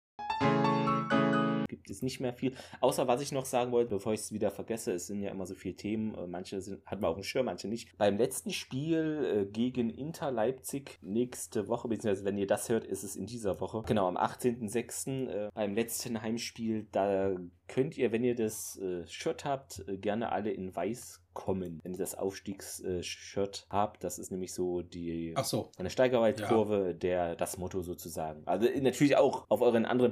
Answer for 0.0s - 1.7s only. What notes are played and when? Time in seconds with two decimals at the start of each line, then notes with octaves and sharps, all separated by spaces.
0.19 G#5
0.30 A5
0.41 C#3 E3 A3 C#4 G#5 C6
0.64 A5 C#6
0.87 C#6 E6
1.10 C#3 E3 A3 C#4 D#6 F#6
1.33 D#6 F#6